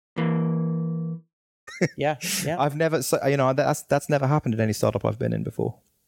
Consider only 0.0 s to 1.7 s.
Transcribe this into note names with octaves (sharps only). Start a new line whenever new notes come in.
E3 A#3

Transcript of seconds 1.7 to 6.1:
yeah. Yeah. i've never you know that's that's never happened in any startup i've been in before